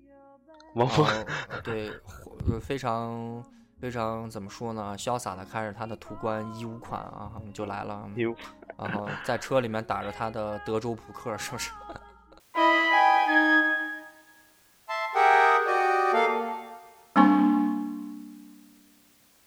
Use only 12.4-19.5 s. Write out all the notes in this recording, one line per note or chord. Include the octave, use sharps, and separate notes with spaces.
E4 D#5 B5
G5 G#5
D#4 G#6
E5 A5 C6
G4 G#4 A#4 E5 F#5 G5
F#4 G4 D5 D#5
A#3 A4 F5
G3 A#3 C4 D4 G#5 C#6